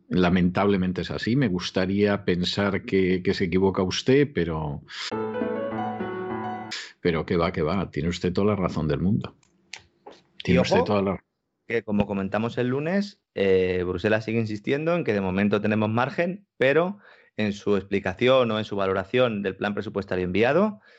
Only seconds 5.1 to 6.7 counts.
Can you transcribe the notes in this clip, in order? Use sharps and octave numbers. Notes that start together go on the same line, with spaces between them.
A2 A4
B4
A3
C#5
A2
F#5
F#3
A2
F#5